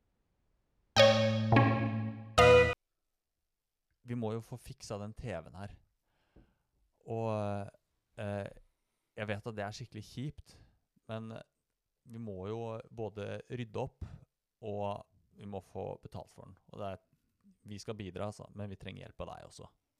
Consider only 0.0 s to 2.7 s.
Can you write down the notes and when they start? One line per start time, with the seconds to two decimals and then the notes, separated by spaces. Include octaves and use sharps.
0.96 A2 C#5 D#5 G5
1.52 A#2 C#4
2.38 E2 A#2 B4 D#5 F5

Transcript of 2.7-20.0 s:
Vi må jo få fiksa den TV-en her. Og eh, jeg vet at det er skikkelig kjipt, men vi må jo både rydde opp, og vi må få betalt for den. Og det er, vi skal bidra, altså, men vi trenger hjelp av deg også.